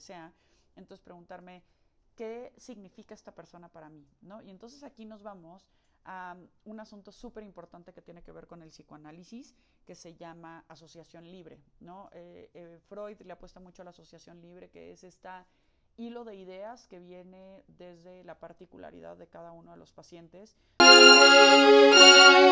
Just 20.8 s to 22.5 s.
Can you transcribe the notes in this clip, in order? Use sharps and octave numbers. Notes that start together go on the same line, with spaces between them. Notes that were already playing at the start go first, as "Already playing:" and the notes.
Already playing: C4 F4 G#4 F6
C#4 G#4
C#4 F#4 F6